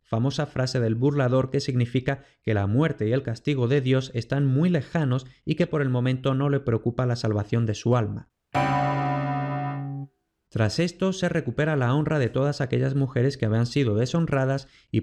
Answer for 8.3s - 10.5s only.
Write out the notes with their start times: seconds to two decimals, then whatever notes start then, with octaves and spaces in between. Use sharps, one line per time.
8.55 C2 C#3 C#5 G5 B5